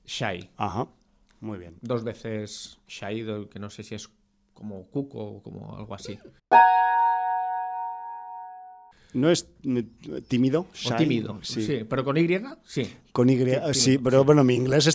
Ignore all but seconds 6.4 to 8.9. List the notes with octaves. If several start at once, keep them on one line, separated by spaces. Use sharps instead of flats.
F#5 G#5 A#5